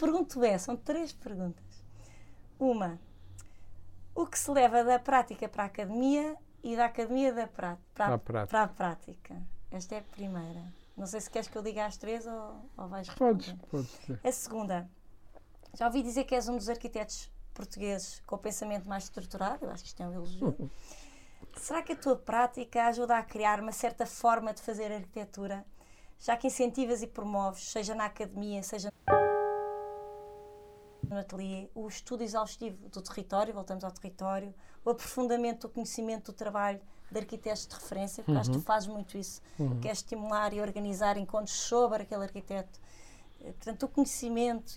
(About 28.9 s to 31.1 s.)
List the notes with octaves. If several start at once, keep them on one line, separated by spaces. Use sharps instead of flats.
G#4 D5 G5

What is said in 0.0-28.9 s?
pergunto é: são três perguntas. Uma, o que se leva da prática para a academia e da academia da pra, para, a prática. para a prática? Esta é a primeira. Não sei se queres que eu diga às três ou, ou vais responder. Podes, podes. A segunda, já ouvi dizer que és um dos arquitetos portugueses com o pensamento mais estruturado, eu acho que isto é um elogio. Será que a tua prática ajuda a criar uma certa forma de fazer arquitetura já que incentivas e promoves, seja na academia, seja